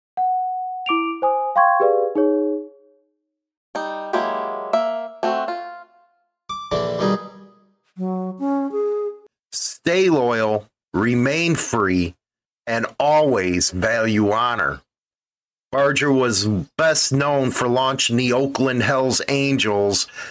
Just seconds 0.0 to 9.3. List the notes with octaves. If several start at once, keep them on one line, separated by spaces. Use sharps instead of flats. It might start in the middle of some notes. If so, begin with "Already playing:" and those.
F#5
E4 D6 D7 F7
C5 G#5 D#6
F5 G5 C6 C#6 G#6
G4 G#4 B4 D5 F5
D#4 G#4 C#5
G3 D#4
F#3 G#3 A#3 E4 G4
A#3 E5
A3 C4 F#4
F4
D6
A#1 D3 E3 D4 D6
B2 D#3 G3 D#4 G#4
F#3
C#4
G#4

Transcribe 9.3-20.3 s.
stay loyal, remain free, and always value honor. Barger was best known for launching the Oakland Hells Angels